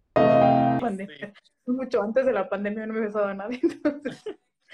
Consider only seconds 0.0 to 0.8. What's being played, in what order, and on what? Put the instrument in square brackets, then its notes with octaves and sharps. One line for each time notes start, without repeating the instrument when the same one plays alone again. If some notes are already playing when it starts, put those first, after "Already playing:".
[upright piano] C3 E3 A3 [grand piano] D#5 F5
[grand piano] F5 G5